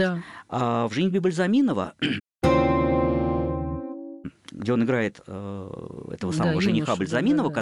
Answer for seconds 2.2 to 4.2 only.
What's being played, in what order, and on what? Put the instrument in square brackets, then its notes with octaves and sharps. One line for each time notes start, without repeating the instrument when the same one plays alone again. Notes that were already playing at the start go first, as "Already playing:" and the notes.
[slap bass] D#2 C#3 E3 [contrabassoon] A#2 [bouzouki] C4 [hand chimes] C#4 E4 C#5